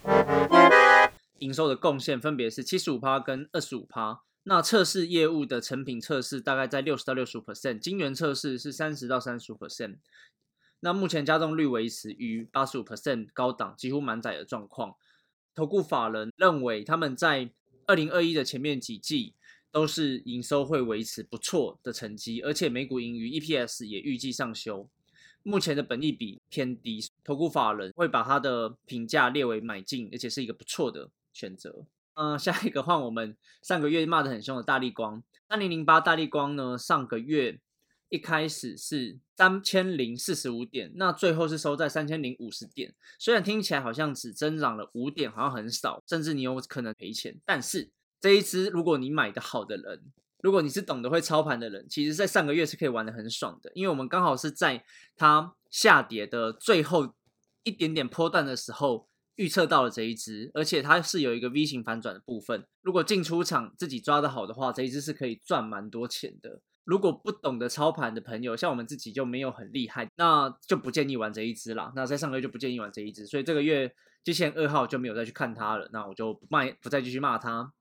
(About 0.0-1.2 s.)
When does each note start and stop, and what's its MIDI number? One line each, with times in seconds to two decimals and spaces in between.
0.06 0.20 41
0.06 0.20 51
0.06 0.20 55
0.06 0.20 57
0.25 0.44 42
0.25 0.44 50
0.25 0.44 56
0.52 0.67 53
0.52 0.67 61
0.52 0.67 64
0.52 0.67 65
0.52 0.67 84
0.70 1.05 60
0.70 1.05 67
0.70 1.05 68
0.70 1.05 71
0.70 1.05 75
0.70 1.05 80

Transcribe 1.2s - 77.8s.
营收的贡献分别是七十五趴跟二十五趴。那测试业务的成品测试大概在六十到六十五 percent，晶圆测试是三十到三十五 percent。那目前加重率维持于八十五 percent 高档，几乎满载的状况。投顾法人认为他们在二零二一的前面几季 都是营收会维持不错的成绩，而且每股盈余 EPS 也预计上修。目前的本益比偏低，投顾法人会把它的评价列为买进，而且是一个不错的选择。嗯，下一个换我们上个月骂的很凶的大力光，三零零八大力光呢，上个月一开始是三千零四十五点，那最后是收在三千零五十点。虽然听起来好像只增长了五点，好像很少，甚至你有可能赔钱。但是这一支，如果你买的好的人，如果你是懂得会操盘的人，其实在上个月是可以玩的很爽的，因为我们刚好是在它下跌的最后一点点波段的时候。预测到了这一只，而且它是有一个 V 型反转的部分。如果进出场自己抓的好的话，这一只是可以赚蛮多钱的。如果不懂得操盘的朋友，像我们自己就没有很厉害，那就不建议玩这一只啦。那在上个月就不建议玩这一只，所以这个月之前二号就没有再去看它了。那我就卖，不再继续骂它。